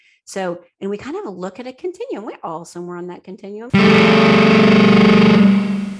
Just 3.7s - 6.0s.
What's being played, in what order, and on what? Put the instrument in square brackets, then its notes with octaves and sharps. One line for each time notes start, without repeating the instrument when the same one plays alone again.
[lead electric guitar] G3 A3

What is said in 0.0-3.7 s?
so, and we kind of look at a continuum. We're all somewhere on that continuum.